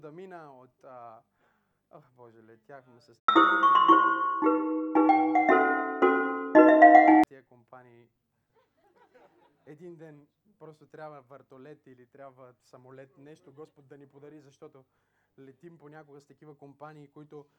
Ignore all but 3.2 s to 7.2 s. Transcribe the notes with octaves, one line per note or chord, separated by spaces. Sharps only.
E6
E4 G4 C5 D#6
C#6
C6
E4 G4 C5 C#6
D#4 G4 B4
D#4 G4 B4 G#5
G5
F#5
C#4 F#4 A4 C5 E5
C#4 F#4 A4 C5
D#4 F#4 B4 D#5
E5
F5
F#5
D#4 G#5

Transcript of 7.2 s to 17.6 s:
тия компании. Един ден просто трябва въртолет или трябва самолет, нещо Господ да ни подари, защото летим понякога с такива компании, които